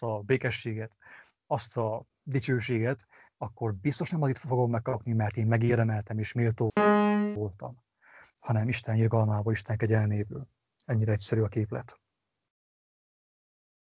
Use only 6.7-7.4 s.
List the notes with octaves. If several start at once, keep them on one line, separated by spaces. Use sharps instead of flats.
G#3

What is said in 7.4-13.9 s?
voltam, hanem Isten irgalmából, Isten kegyelméből. Ennyire egyszerű a képlet.